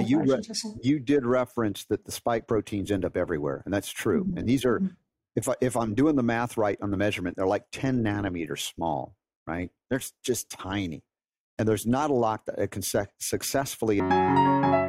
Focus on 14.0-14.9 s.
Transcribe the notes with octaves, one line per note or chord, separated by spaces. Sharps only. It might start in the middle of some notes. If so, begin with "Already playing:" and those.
Already playing: F#2
F#3 G#5
C#3
A#5
C#4
F#2 G#5
E5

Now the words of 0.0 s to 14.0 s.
you re- you did reference that the spike proteins end up everywhere, and that's true. Mm-hmm. And these are, mm-hmm. if I, if I'm doing the math right on the measurement, they're like 10 nanometers small, right? They're just tiny. And there's not a lot that can successfully